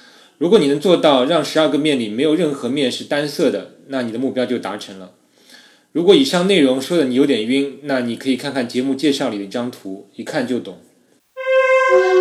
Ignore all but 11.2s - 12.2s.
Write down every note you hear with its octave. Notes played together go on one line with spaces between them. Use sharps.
C5
F#4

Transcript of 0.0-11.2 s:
如果你能做到让十二个面里没有任何面是单色的，那你的目标就达成了。如果以上内容说的你有点晕，那你可以看看节目介绍里的一张图，一看就懂。